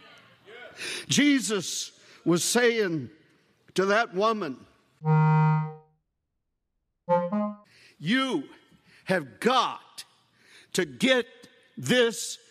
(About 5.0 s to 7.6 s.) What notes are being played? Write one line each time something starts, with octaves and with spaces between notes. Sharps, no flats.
D#3
F3
G#3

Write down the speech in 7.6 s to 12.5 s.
You have got to get this